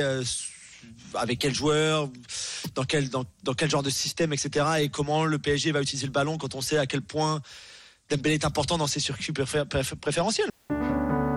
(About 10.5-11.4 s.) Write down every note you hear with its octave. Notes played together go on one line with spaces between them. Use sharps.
D2 D4
B3
D2 C#4
D3 B3